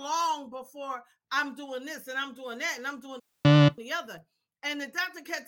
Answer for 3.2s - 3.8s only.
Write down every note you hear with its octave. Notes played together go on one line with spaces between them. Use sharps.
D3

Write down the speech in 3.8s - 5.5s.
the other? And the doctor kept